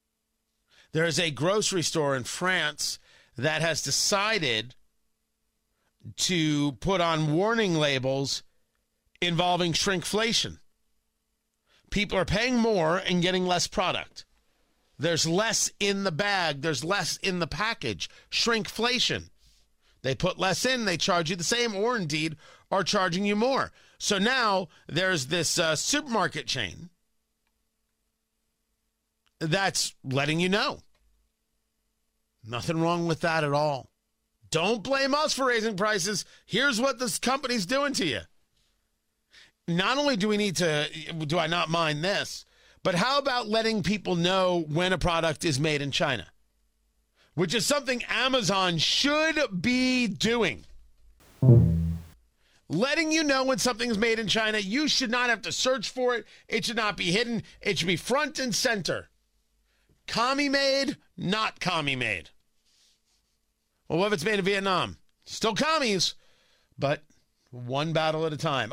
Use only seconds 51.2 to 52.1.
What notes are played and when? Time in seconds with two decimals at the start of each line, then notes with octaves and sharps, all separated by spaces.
51.42 C3
51.49 A#2
51.55 E2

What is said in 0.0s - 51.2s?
There is a grocery store in France that has decided to put on warning labels involving shrinkflation. People are paying more and getting less product. There's less in the bag, there's less in the package. Shrinkflation. They put less in, they charge you the same, or indeed are charging you more. So now there's this uh, supermarket chain that's letting you know. Nothing wrong with that at all. Don't blame us for raising prices. Here's what this company's doing to you. Not only do we need to, do I not mind this, but how about letting people know when a product is made in China? Which is something Amazon should be doing.